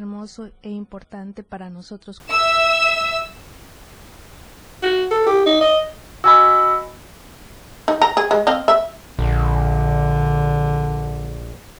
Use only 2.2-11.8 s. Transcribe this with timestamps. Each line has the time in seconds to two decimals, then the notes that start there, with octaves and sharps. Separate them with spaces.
2.30 E5 E6
4.83 F#4
5.11 A4
5.26 G4
5.46 D#4
5.61 D#5
6.24 F#4 D#5 G#5 B5 E6
7.88 D#4
8.02 A#5
8.17 G#4
8.31 G#3
8.47 C4 D#5 F5
8.68 E5
9.19 A#1 D3